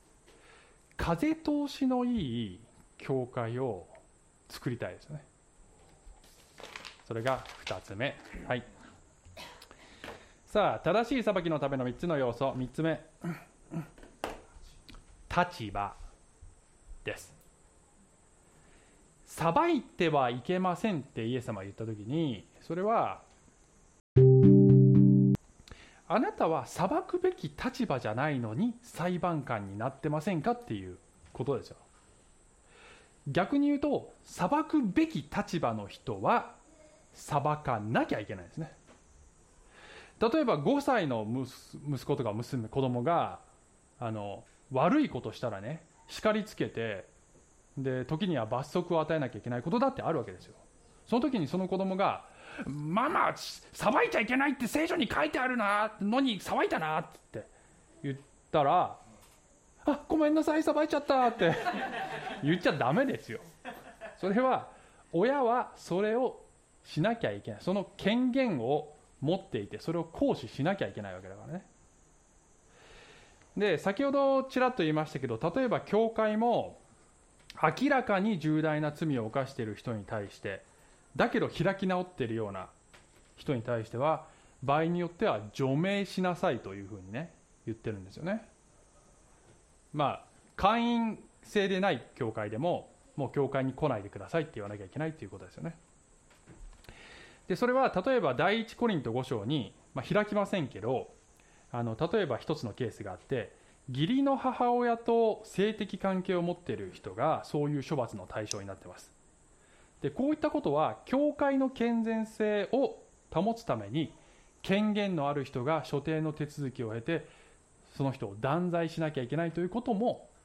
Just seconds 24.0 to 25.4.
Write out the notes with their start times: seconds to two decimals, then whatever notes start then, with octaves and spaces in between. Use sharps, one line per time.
24.16 C3 G4
24.43 G3 D4
24.69 C3
24.95 G3 D4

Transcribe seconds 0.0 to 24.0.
風通しのいい教会を作りたいですね。それが2つ目。はい。さあ正しい裁きのための3つの要素。3つ目。立場です。裁いてはいけませんってイエス様が言った時にそれは